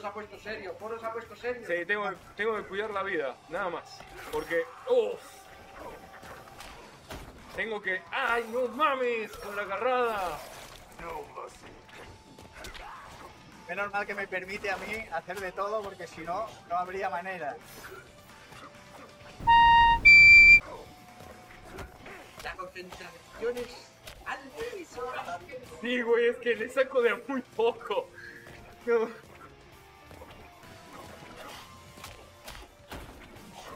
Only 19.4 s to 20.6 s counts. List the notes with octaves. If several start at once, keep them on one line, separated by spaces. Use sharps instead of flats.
A#5
D7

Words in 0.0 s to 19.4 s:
ha puesto serio, Poro se ha puesto serio. Sí, tengo, tengo que cuidar la vida, nada más. Porque. ¡Uf! Tengo que. ¡Ay, no mames! Con la agarrada. Menos mal que me permite a mí hacer de todo porque si no, no habría manera.